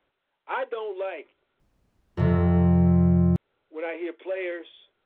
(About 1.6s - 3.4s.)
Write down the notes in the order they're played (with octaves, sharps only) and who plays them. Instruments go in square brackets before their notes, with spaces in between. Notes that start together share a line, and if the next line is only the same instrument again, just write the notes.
[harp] F2 C3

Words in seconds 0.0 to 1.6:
I don't like